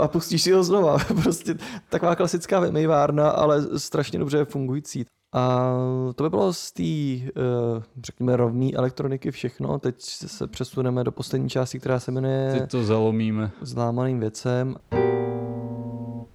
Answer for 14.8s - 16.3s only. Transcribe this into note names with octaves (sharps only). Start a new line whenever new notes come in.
A#2 B3 F#4 G4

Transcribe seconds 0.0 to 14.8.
a pustíš si ho znova. prostě taková klasická vymývárna, ale strašně dobře fungující. A to by bylo z té, eh, řekněme, rovné elektroniky všechno. Teď se přesuneme do poslední části, která se jmenuje Teď to zalomíme. Zlámaným věcem